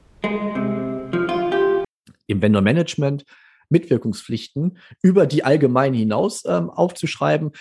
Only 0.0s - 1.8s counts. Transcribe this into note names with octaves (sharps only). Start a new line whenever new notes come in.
G#3
C3
F3
F4
G4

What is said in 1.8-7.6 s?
im Vendor Management Mitwirkungspflichten über die allgemein hinaus ähm, aufzuschreiben.